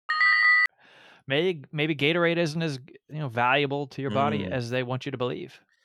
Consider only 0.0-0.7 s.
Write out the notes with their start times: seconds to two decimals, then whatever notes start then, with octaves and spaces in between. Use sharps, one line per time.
0.09 D#6 A#6
0.21 B6
0.26 G6
0.33 A#6
0.43 D#6 B6